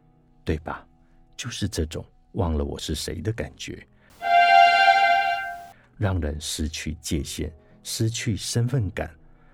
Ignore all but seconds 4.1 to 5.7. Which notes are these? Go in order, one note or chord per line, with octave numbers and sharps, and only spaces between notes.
F5 G5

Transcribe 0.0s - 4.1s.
对吧？就是这种忘了我是谁的感觉，